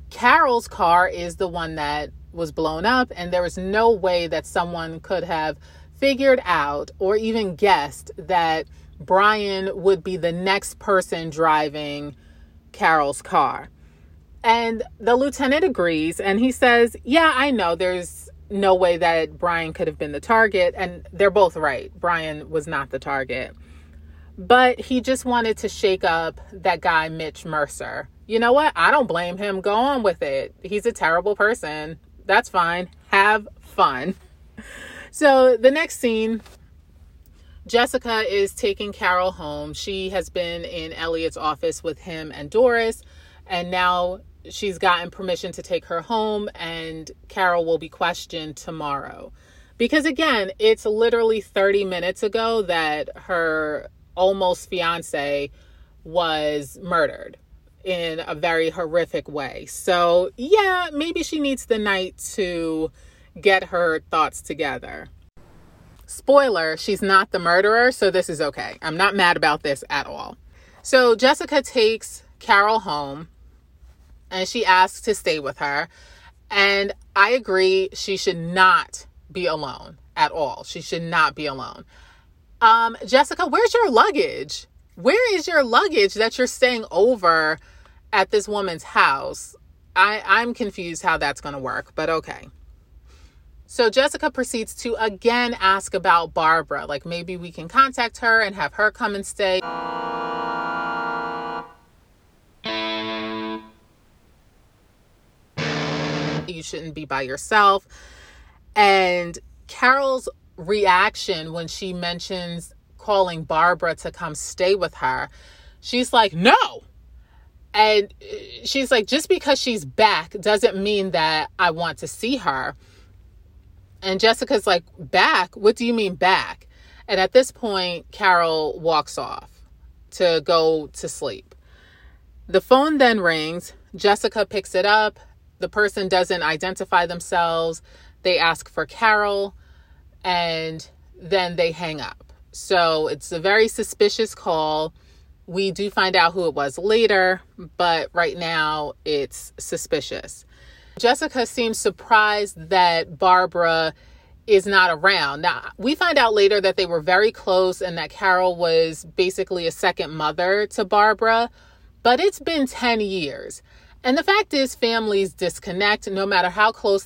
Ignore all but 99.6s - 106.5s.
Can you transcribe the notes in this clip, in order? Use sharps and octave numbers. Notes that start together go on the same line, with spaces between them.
F2 E3 A#3 A#4 B4 F6
A3 E4
D#2 D3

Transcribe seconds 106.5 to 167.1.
You shouldn't be by yourself. And Carol's reaction when she mentions calling Barbara to come stay with her. She's like, no. And uh, she's like, just because she's back doesn't mean that I want to see her. And Jessica's like, back? What do you mean back? And at this point, Carol walks off to go to sleep. The phone then rings. Jessica picks it up. The person doesn't identify themselves. They ask for Carol and then they hang up. So it's a very suspicious call. We do find out who it was later, but right now it's suspicious. Jessica seems surprised that Barbara is not around. Now, we find out later that they were very close and that Carol was basically a second mother to Barbara, but it's been 10 years. And the fact is, families disconnect no matter how close